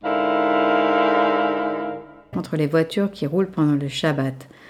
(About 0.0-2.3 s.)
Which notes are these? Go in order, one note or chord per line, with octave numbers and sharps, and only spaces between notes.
G#2 D3 E4 A#4 F5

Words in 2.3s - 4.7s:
contre les voitures qui roulent pendant le Shabbat,